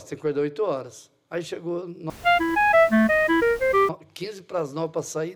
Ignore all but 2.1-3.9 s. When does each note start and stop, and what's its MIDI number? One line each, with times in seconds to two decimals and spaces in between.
2.25 2.37 77
2.40 2.55 64
2.56 2.72 80
2.73 2.84 76
2.91 3.08 57
3.09 3.27 75
3.28 3.38 64
3.41 3.53 70
3.61 3.70 72
3.73 3.85 67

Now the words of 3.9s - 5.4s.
15 para as 9 para sair,